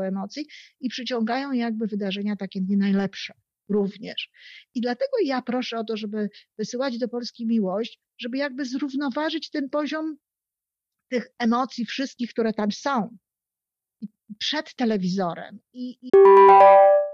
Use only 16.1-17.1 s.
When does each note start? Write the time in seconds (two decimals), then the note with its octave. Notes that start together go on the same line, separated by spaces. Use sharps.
16.13 G4
16.25 B5
16.37 B5
16.49 G5
16.60 D5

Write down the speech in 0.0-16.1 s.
emocji i przyciągają jakby wydarzenia takie nie najlepsze również. I dlatego ja proszę o to, żeby wysyłać do Polski miłość, żeby jakby zrównoważyć ten poziom tych emocji wszystkich, które tam są. przed telewizorem i, i,